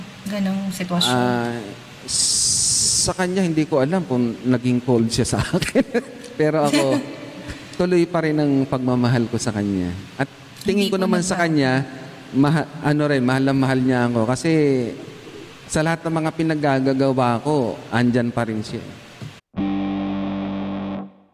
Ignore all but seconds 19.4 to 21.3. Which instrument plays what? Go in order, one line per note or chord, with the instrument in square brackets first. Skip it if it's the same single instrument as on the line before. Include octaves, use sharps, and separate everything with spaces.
[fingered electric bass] F#1 G3 C4 D4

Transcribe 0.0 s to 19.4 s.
ganong sitwasyon? Ah, sa kanya hindi ko alam kung naging cold siya sa akin. Pero ako, tuloy pa rin ang pagmamahal ko sa kanya. At tingin Hindi ko po naman sa kanya, maha- ano rin, mahal na mahal niya ako. Kasi sa lahat ng mga pinaggagawa ko, andyan pa rin siya.